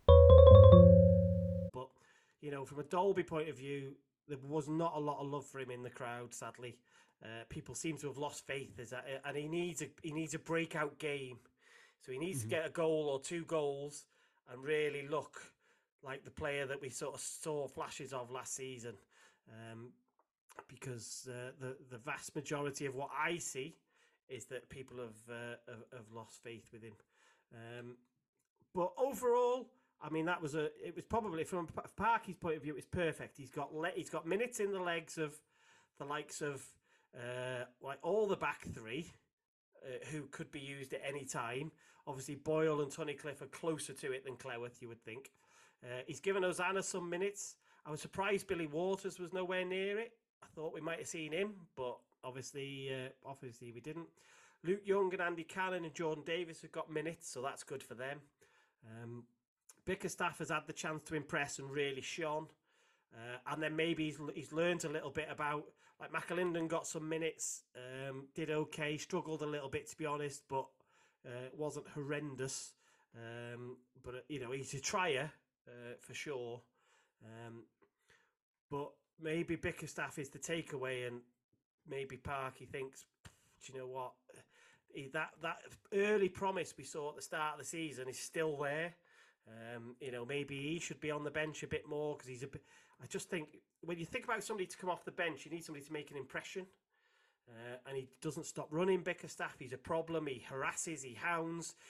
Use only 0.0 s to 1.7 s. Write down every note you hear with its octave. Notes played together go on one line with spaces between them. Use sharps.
E2 B4 C#5
E2 C5
C#5
C5
G2 C#5
C5
F3 C#5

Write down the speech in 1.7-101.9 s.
But you know, from a Dalby point of view, there was not a lot of love for him in the crowd. Sadly, uh, people seem to have lost faith. Is that, and he needs a he needs a breakout game. So he needs mm-hmm. to get a goal or two goals and really look like the player that we sort of saw flashes of last season. Um, because uh, the the vast majority of what I see is that people have uh, have, have, lost faith with him. Um, but overall, I mean, that was a. It was probably from Parky's point of view, it's perfect. He's got le- he's got minutes in the legs of the likes of uh, like all the back three. Uh, who could be used at any time. Obviously, Boyle and Tunnicliffe are closer to it than Cleworth, you would think. Uh, he's given Hosannah some minutes. I was surprised Billy Waters was nowhere near it. I thought we might have seen him, but obviously, uh, obviously we didn't. Luke Young and Andy Cannon and Jordan Davies have got minutes, so that's good for them. Um, Bickerstaff has had the chance to impress and really shone. Uh, and then maybe he's, he's learned a little bit about like McAlinden got some minutes, um, did okay, struggled a little bit to be honest, but uh, wasn't horrendous. Um, but you know he's a trier uh, for sure. Um, but maybe Bickerstaff is the takeaway, and maybe Parky thinks, do you know what? That that early promise we saw at the start of the season is still there. Um, you know, maybe he should be on the bench a bit more because he's a bit. I just think when you think about somebody to come off the bench, you need somebody to make an impression. Uh, and he doesn't stop running. Bickerstaff, he's a problem. He harasses, he hounds.